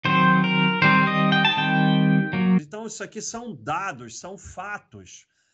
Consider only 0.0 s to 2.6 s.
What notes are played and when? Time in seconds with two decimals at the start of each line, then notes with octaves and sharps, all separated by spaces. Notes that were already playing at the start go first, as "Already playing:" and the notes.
0.05 D#3 F#3 C4 C5
0.44 A#4
0.82 D#3 G3 C4 C5
1.07 D#5
1.32 G5
1.45 A5
1.57 D#3 G3 C4 G5
2.33 F#3 A#3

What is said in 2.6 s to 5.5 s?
Então, isso aqui são dados, são fatos.